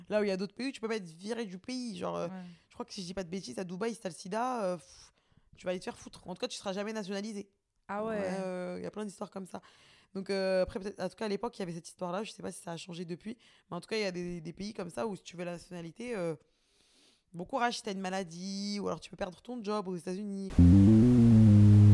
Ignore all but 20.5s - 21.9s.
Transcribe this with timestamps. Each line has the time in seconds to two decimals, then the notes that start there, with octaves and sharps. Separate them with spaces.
20.58 F2
20.73 G2
20.87 A2
21.02 B2
21.18 A#2
21.32 A2
21.47 G#2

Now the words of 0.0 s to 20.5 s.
Là où il y a d'autres pays, tu peux pas être viré du pays. Genre, euh, je crois que si je dis pas de bêtises, à Dubaï, si t'as le sida, euh, pff, tu vas aller te faire foutre. En tout cas, tu seras jamais nationalisé. ah ouais, euh, Il y a plein d'histoires comme ça. Donc, euh, après, en tout cas, à l'époque, il y avait cette histoire-là. Je sais pas si ça a changé depuis. Mais en tout cas, il y a des, des pays comme ça où, si tu veux la nationalité, bon courage si t'as une maladie ou alors tu peux perdre ton job aux États-Unis,